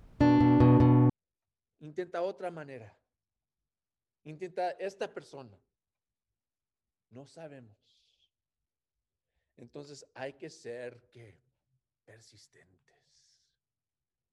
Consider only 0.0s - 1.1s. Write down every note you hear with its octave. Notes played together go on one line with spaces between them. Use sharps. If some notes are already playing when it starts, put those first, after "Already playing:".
B2 D4
B2
B2
B2